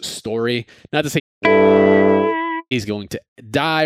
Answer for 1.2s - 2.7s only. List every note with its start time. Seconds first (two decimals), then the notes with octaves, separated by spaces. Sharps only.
1.45 G2 E4 A4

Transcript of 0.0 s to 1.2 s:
story. Not to say